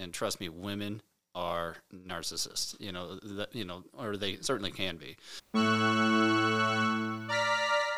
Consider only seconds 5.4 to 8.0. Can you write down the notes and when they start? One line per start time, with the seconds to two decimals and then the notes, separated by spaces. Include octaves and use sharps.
5.54 A2 C#6 E6 F#6
7.28 D5 A#5 F6 B6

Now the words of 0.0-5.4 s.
And trust me, women are narcissists. You know, you know, or they certainly can be.